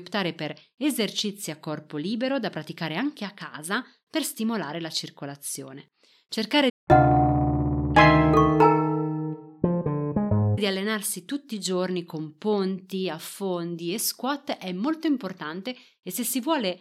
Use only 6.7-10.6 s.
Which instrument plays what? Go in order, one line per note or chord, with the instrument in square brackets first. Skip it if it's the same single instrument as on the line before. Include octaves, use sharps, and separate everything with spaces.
[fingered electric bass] D2 C3 D4 [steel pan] F4 [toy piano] D#5 F#5
[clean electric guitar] D#3 E5 [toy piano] D#5 [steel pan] G#5 C6
[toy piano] A4 C#6
[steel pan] A4 [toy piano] A#4 G#5 A#5
[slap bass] F3
D3
G#3
G#2